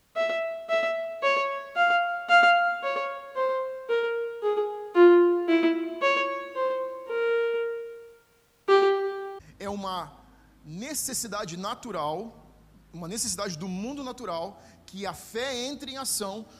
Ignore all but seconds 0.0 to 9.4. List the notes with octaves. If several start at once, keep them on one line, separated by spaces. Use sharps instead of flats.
E5
E5
C#5
F5
F5
C#5
C5
A#4
G#4
F4
E4
C#5
C5
A#4
G4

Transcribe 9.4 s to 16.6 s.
é uma necessidade natural, uma necessidade do mundo natural, que a fé entre em ação